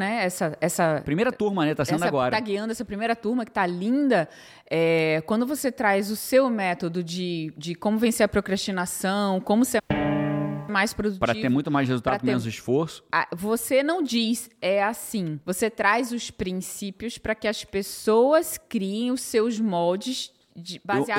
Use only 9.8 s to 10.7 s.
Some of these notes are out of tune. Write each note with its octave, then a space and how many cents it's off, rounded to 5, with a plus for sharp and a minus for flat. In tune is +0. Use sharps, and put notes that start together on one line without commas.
D3 +0 G#3 -20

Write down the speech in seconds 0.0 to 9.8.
né? Essa, essa, Primeira turma, né? Tá sendo essa agora. tá guiando essa primeira turma que tá linda. É, quando você traz o seu método de, de como vencer a procrastinação, como ser